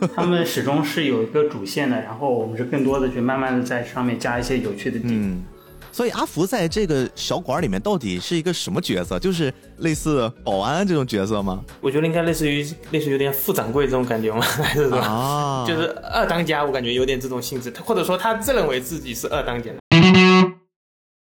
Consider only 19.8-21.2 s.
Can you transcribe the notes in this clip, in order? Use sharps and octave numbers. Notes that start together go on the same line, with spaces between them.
E3
F#3
F#3